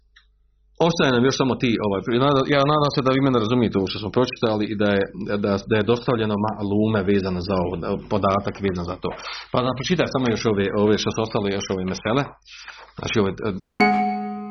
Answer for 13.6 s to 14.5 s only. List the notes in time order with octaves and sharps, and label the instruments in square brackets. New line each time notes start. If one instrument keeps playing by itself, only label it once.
[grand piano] G#3 [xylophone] F#5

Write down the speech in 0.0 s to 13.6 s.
Ostaje nam još samo ti, ovaj, ja nadam se da vi mene razumijete ovo što smo pročitali i da je, da, da je dostavljeno malume vezano za ovo, podatak vezan za to. Pa da pročitaj samo još ove, ove što su ostale još ove mesele, znači ove